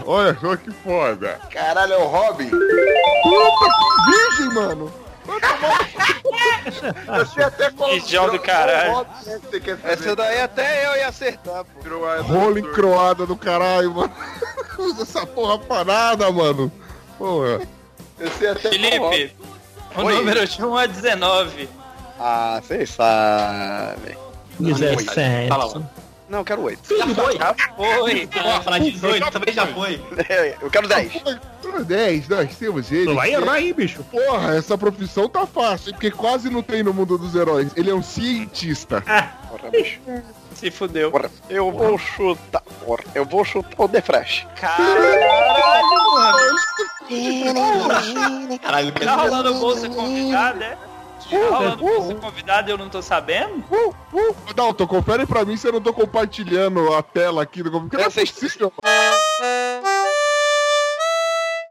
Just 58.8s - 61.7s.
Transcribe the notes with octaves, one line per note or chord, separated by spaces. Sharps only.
A3 D#5 G#5
D#5
B3
G4
D5
E5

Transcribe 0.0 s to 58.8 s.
Olha só que foda. Caralho, é o Robin. Puta que virgem, mano. Eu sei até qual Que jogo do caralho. é. Essa daí até eu ia acertar, pô. Rola encroada do caralho, mano. Usa essa porra parada, mano. Porra. Eu sei até. Felipe, o Oi. número de 1 a 19. Ah, vocês sabem. 17. Fala. Não, eu quero oito. Já foi. Já foi. Ah, falar 18 também já foi. Eu quero dez. Número 10, nós temos ele. Não vai é- errar aí, bicho. Porra, essa profissão tá fácil, porque quase não tem no mundo dos heróis. Ele é um cientista. Porra, bicho. Se fudeu. Porra, eu vou chutar. Porra, eu vou chutar o The Flash. Caralho, mano. Caralho, Tá rolando bolsa convidada, é? Tá rolando bolsa convidada e eu não tô sabendo? Dalton, confere pra mim se eu não tô compartilhando a tela aqui do computador. É, vocês- Vocês